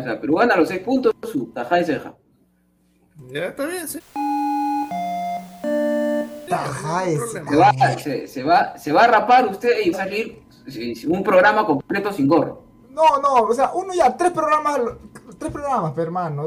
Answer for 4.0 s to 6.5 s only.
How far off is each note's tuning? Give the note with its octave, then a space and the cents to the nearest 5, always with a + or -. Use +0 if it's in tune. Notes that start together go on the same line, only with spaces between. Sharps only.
D4 +0 G#5 +0
F#3 -10 F5 +0
A#3 +0 D4 +20 D5 +15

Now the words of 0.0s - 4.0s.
O sea, pero gana los seis puntos, su tajada y ceja. Ya está bien, sí.